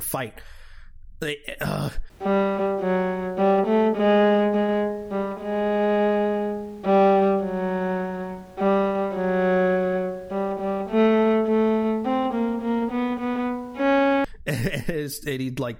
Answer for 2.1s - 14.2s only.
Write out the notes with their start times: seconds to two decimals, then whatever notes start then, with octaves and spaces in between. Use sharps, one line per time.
2.23 G3
2.81 F#3
3.38 G3
3.67 A3
3.97 G#3
4.53 G#3
5.11 G3
5.41 G#3
6.85 G3
7.43 F#3
8.59 G3
9.16 F#3
10.31 G3
10.60 G3
10.90 A3
11.46 A3
12.05 C4
12.34 A#3
12.62 A#3
12.92 B3
13.20 B3
13.78 C#4